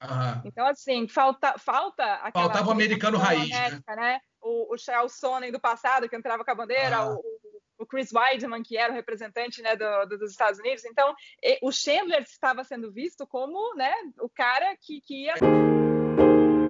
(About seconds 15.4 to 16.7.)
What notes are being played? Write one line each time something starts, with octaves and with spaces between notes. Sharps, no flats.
D#2 D#3 A#3 G#4 C5
D#2 D#3 A#3 G#4 C5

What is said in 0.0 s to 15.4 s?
Uhum. Então, assim, falta, falta aquela... Faltava o americano raiz, né? né? O, o Charles Sonnen do passado, que entrava com a bandeira, o, o Chris Weidman, que era o representante né, do, do, dos Estados Unidos. Então, e, o Chandler estava sendo visto como né, o cara que, que ia a